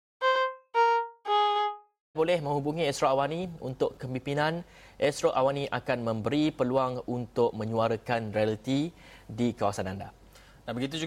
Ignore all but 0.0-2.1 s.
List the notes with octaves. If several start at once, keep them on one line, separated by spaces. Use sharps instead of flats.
C5
A#4
G#4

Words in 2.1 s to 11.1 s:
boleh menghubungi Astro Awani untuk kepimpinan. Astro Awani akan memberi peluang untuk menyuarakan realiti di kawasan anda. Dan begitu